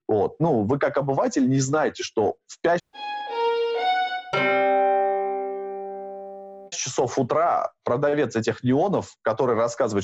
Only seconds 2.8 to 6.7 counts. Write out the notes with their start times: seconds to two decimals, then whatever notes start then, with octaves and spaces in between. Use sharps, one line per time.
2.94 G#5
3.29 A#4
3.79 F#5
4.33 G3 C4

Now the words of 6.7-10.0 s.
часов утра продавец этих неонов, который рассказывает,